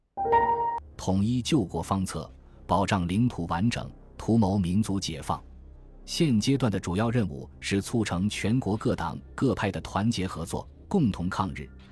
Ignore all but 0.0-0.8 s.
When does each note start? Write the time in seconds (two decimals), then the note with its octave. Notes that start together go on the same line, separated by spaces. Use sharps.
0.17 G5
0.25 A#4
0.32 A#5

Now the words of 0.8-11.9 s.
统一救国方策。保障领土完整，图谋民族解放。现阶段的主要任务是促成全国各党各派的团结合作，共同抗日。